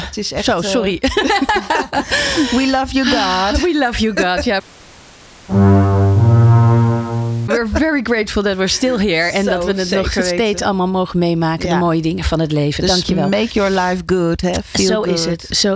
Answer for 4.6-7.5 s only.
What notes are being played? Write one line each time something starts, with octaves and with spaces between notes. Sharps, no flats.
G2
A#2